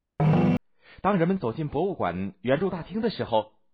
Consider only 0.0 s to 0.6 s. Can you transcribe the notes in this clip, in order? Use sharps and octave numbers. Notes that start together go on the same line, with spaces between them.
G#2 D#3 G3 B3
F3